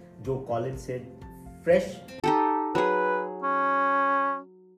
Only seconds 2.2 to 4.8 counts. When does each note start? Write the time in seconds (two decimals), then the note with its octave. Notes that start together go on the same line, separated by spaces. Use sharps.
2.24 D#4 G4 A4
2.75 F#3 G#4 B4
3.43 C#4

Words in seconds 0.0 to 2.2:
जो कॉलेज से fresh